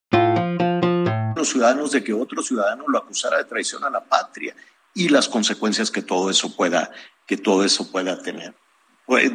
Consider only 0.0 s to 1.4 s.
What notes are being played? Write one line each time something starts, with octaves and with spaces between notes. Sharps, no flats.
A2 F4
F3
F3
F3
A2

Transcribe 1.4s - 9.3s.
los ciudadanos de que otro ciudadano lo acusara de traición a la patria y las consecuencias que todo eso pueda, que todo eso pueda tener. Pues,